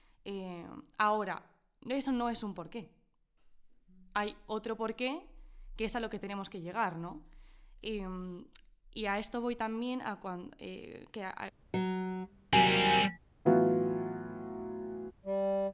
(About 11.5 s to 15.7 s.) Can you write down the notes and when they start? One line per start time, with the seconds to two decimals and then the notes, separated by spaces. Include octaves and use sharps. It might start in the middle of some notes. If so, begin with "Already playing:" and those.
11.74 F#3
12.53 D#2 F#3 G3 A#3 C4 G#5
13.45 A2 E3 F#3 B3 F4
15.26 G3